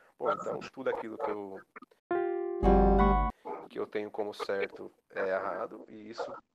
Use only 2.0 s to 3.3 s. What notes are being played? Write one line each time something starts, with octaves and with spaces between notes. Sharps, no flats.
F4 G4
G1 F2 G3 F#4 G#4
D2 F#5 B5 C#6